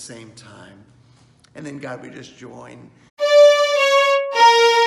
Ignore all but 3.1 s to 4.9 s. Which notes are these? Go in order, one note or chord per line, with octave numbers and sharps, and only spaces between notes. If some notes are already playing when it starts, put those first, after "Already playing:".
D5
C#5
A#4